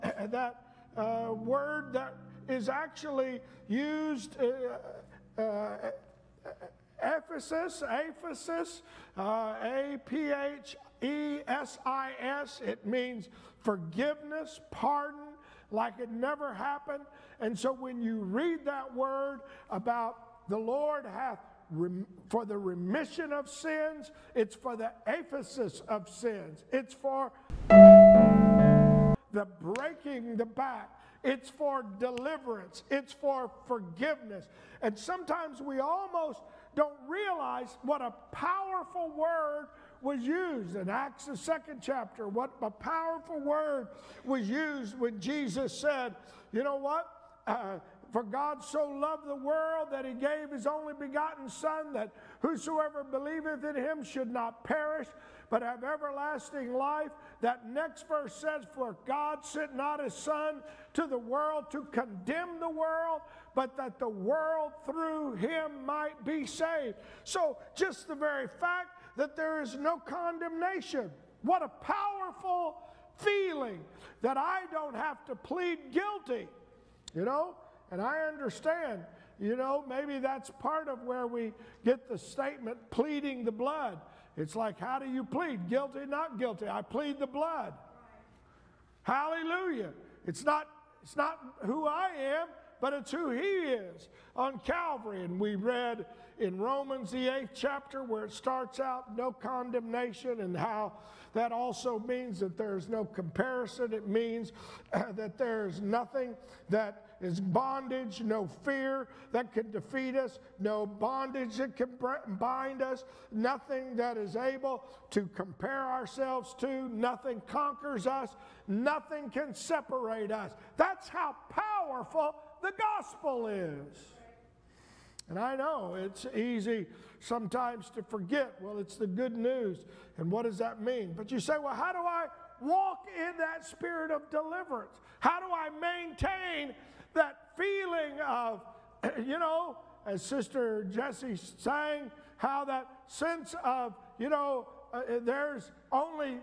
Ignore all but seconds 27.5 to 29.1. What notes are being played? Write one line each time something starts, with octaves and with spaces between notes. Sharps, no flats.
G3 E5
D2
D3